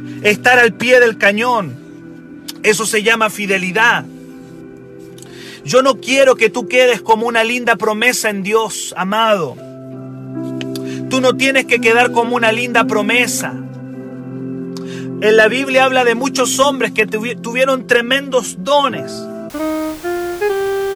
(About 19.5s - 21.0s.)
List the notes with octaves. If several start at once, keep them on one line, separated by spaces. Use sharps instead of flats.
D4
D#4
F4
G#4
G4